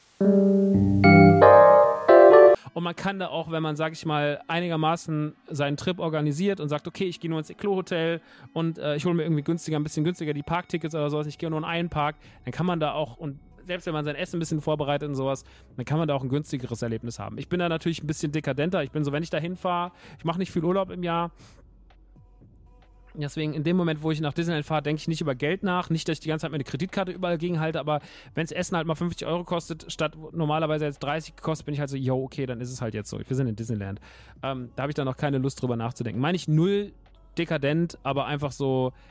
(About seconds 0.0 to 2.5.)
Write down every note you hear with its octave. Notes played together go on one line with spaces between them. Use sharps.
G3 G#3
B1 G2
G2 E3 G4 F5 C#7
A#4 C5 D5 D#5 G#5 C6
F4 G4 C5 D5 E5
F#4 A4 D5